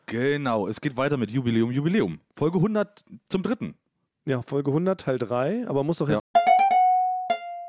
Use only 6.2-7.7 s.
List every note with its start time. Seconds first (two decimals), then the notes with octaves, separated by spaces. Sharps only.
6.35 F5
6.47 F#5
6.59 G5
6.71 F#5
7.30 F5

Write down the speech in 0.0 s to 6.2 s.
genau. Es geht weiter mit Jubiläum, Jubiläum. Folge 100 zum dritten. Ja, Folge 100, Teil 3, aber muss doch jetzt Ja.